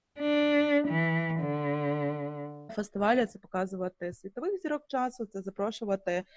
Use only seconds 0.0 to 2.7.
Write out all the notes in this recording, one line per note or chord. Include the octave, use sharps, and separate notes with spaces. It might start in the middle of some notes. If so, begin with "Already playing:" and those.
D4
E3
D3